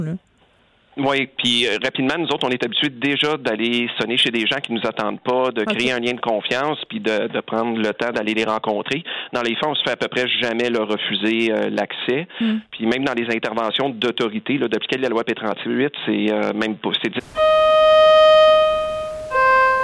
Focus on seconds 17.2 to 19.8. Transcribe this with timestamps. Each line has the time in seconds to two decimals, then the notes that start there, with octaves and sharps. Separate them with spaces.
17.37 D#5
19.32 C5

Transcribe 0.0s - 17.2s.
Là. Oui, puis euh, rapidement, nous autres, on est habitués déjà d'aller sonner chez des gens qui nous attendent pas, de créer un lien de confiance, puis de, de prendre le temps d'aller les rencontrer. Dans les faits, on se fait à peu près jamais leur refuser euh, l'accès. Puis même dans les interventions d'autorité, d'appliquer la loi P38, c'est euh, même c'est 10